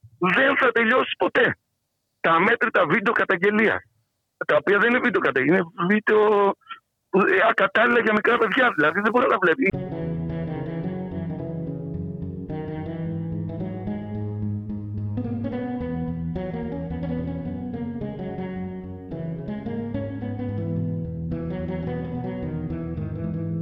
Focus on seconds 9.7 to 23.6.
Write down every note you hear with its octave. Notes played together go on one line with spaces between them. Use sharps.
C#3 F#3
E3
E2
C#3 E3
D#3
C#3
E3
F#2 F#3
F#2 E3
D#3
C#3 E3
C#3
F#2
F#2
F#2 D#3
D#3
F#2
E3
G#2
G#2
E3
G#2 F#3
G#2 G#3
G#2
G#2
G#2
G#2
B3
B2 A#3
C#4
B2 B3
E2 B3
E2
E2 F#3
A#3
E2
C#4
E2 B3
C#4
B3
B2
C#4
F#2 B3
C#3 A#3
C#3 G#3
F#3
F#2
F#3
F#2
F#2
C#3 E3
C#3
G#3
G#2 A#3
G#2 C#4
G#2 B3
B3
G#2
E3
B2
E2
B2 E3
F#3
E2
F#3
C#4
B2 B3
B3
B2
F#3
E2 D#3
E2 E3
G#2 D#3
E3
G#2
E3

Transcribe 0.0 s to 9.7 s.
Δεν θα τελειώσει ποτέ. Τα μέτρητα βίντεο καταγγελίας. Τα οποία δεν είναι βίντεο καταγγελία, είναι βίντεο ε, ακατάλληλα για μικρά παιδιά. Δηλαδή δεν μπορεί να βλέπει.